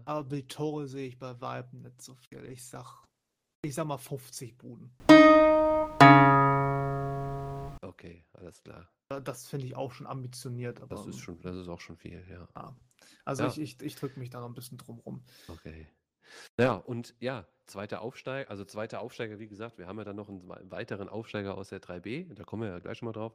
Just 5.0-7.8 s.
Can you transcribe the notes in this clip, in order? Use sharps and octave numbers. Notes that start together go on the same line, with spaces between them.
D#4
C#3